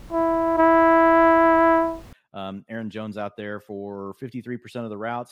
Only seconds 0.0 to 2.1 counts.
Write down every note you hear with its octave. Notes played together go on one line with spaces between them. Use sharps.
E4
E4